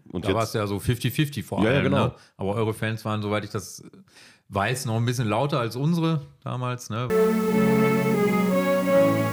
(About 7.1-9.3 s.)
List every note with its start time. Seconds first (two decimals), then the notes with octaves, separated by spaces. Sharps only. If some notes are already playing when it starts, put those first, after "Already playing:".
Already playing: F#3 A3 A4
7.48 C#3 F#3 A3 A4
8.18 B2 F#3 G#3 G#4
8.53 C#4 C#5
8.87 A2 E3 C#4 C#5